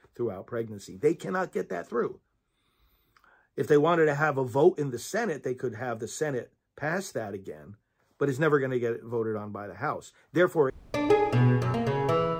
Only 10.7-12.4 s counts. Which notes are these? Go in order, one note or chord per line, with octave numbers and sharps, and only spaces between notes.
D4
G#4
B2
F#2
A#3
C#3
E3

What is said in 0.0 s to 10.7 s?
throughout pregnancy. They cannot get that through. If they wanted to have a vote in the Senate, they could have the Senate pass that again, but it's never going to get voted on by the House. Therefore,